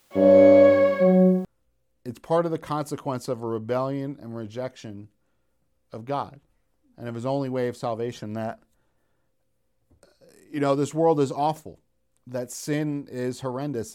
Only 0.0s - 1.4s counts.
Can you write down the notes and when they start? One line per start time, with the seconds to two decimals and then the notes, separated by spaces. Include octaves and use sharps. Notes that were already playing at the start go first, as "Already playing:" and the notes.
0.16 G2 C#5
1.00 F#3